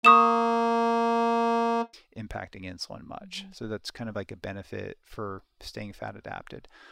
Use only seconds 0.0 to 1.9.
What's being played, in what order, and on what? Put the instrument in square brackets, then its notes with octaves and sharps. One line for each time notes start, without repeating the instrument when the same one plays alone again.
[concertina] A#3 [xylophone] C#6 D#6 E7